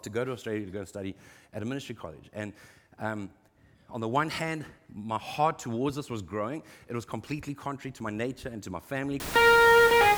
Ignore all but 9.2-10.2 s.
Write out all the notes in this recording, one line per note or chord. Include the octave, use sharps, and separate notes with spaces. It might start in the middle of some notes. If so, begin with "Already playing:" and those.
A#4
A#4
G#4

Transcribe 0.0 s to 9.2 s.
to go to Australia to go and study at a ministry college. And um, on the one hand, my heart towards this was growing. It was completely contrary to my nature and to my family